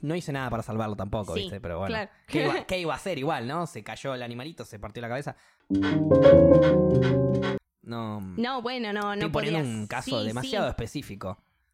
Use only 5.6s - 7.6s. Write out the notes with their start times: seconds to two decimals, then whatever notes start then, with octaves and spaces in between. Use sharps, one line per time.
5.70 G2
5.91 D#3
6.10 C#3 C5
6.24 C#5
6.31 E2
6.37 C#5
6.50 D#3 C5
6.71 F#3
6.91 C3
7.11 C#4
7.30 G3